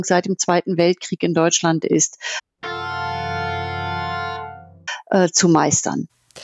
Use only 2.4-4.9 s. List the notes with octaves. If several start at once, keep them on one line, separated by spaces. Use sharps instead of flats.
F#2 C3 E3 F4 A4 F5 F#5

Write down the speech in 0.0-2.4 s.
seit dem Zweiten Weltkrieg in Deutschland ist,